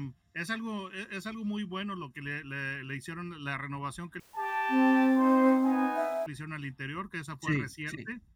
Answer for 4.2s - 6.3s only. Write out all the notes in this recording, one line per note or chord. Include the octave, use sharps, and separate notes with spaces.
G4 A5
C4
D#4 C5
B3 D#4 G#5
E5